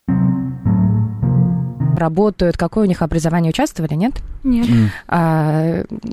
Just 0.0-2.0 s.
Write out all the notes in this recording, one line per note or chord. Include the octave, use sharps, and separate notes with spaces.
C3 F#3 C4
A2 F#3 A3
C3 F3 A#3
C3 D#3